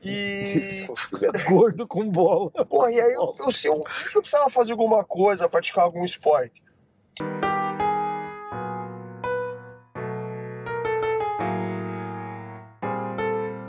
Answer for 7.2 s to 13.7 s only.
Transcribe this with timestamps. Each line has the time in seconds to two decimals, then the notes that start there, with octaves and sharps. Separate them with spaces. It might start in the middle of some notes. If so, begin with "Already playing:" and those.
Already playing: D#3 G3 B3
7.43 G4
7.80 G#4
8.52 A#2 F#3 B3
9.24 B4
9.95 B2 F#3 A3
10.66 A#4
10.85 A4
11.03 A4
11.20 G#4
11.39 A2 F#3 A#3
12.82 A#2 G3 C4 G#4
13.18 A4